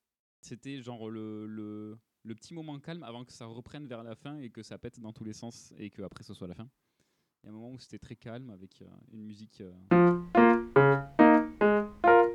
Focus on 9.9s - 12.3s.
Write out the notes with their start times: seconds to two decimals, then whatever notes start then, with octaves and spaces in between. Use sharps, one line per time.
9.91 F3
10.35 A#3 F4
10.76 C#3
11.19 A#3 D#4
11.61 G#3
12.04 F4 A#4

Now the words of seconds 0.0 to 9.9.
c'était genre le, le, le petit moment calme avant que ça reprenne vers la fin et que ça pète dans tous les sens et que après ce soit la fin. Il y a un moment où c'était très calme avec euh, une musique euh,